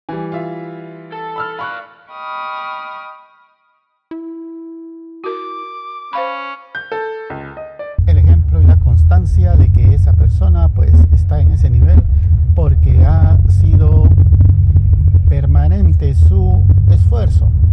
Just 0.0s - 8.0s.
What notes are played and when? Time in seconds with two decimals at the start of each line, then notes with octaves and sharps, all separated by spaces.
0.09 E3 G3 G#5
0.32 F4 E5
1.12 A4
1.36 B5 E6 F6
1.59 D5 F5 B5 C#6 F#6
2.09 D#5 G5 B5 C#6 D#6 F6
4.11 E4
5.24 F#4 A#4 D6
6.13 C#4 C5 F5 B5
6.75 G6
6.92 A4
7.30 C#2
7.57 D#5
7.79 D5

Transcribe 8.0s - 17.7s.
el ejemplo y la constancia de que esa persona pues está en ese nivel porque ha sido permanente su